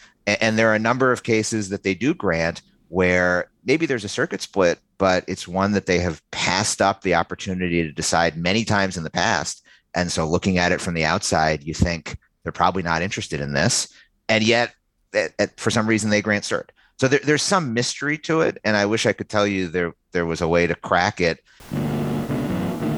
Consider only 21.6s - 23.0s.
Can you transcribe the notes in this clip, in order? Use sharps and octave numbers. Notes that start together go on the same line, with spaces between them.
G1 D2 A#2
C#2 B2 D3
A1 F#2 B2 E3
D2 A#2 D#3